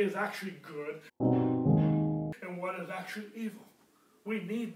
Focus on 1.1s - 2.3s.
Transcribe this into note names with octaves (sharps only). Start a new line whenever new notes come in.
B2 G3 C4 D#4
D#2 D#3 G#3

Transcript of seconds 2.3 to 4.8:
and what is actually evil. We need